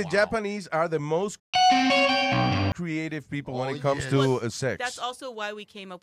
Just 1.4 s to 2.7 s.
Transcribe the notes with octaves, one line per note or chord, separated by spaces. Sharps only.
F#5
C4
C#5
G5
B1
G2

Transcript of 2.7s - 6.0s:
creative people when it comes to uh, sex. That's also why we came up